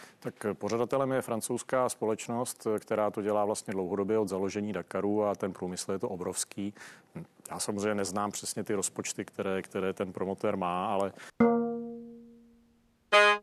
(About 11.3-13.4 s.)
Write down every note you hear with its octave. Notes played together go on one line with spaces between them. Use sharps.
A#3
G#3